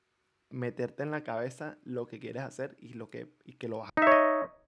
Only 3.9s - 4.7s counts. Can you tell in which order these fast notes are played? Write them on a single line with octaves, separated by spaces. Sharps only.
D#4 E5 C#5 D#5